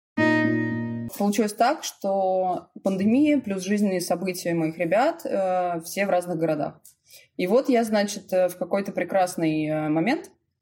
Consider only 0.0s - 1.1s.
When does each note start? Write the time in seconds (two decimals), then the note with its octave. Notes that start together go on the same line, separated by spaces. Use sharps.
0.18 A#2 D#4
0.44 A#2
0.71 A#2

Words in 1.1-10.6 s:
Получилось так, что пандемия плюс жизненные события моих ребят э, все в разных городах. И вот я, значит, э, в какой-то прекрасный э, момент